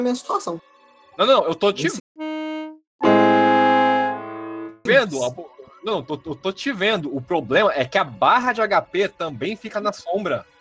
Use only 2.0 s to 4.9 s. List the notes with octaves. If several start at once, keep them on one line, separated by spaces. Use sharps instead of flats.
D#4
A2 G#3 C4 G#5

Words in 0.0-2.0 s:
a minha situação. Não, não, eu tô te Sim.